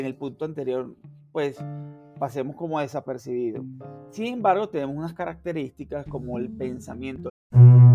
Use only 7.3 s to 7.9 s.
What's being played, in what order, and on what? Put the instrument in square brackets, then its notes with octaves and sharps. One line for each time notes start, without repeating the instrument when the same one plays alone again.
[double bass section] B2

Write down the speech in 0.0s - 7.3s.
el punto anterior, pues pasemos como desapercibidos. Sin embargo, tenemos unas características como el pensamiento